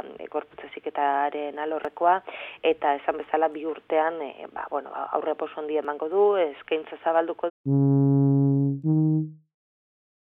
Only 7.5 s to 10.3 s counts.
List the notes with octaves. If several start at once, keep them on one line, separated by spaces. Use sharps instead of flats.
C#3
D#3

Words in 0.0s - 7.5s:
e, gorputzeziketaren alorrekoa, eta esan bezala bi urtean, e, ba, bueno, aurre poso handi emango du, eskaintza zabalduko